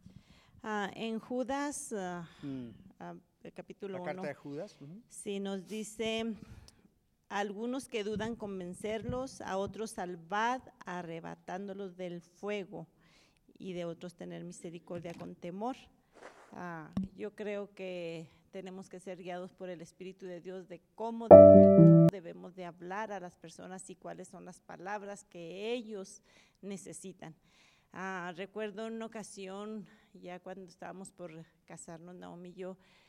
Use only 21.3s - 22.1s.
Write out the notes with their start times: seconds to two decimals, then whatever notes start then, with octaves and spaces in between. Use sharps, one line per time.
21.31 G2 D5 E5
21.54 G3
21.77 E3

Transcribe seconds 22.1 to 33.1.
debemos de hablar a las personas y cuáles son las palabras que ellos necesitan. Ah, recuerdo una ocasión, ya cuando estábamos por casarnos, Naomi y yo,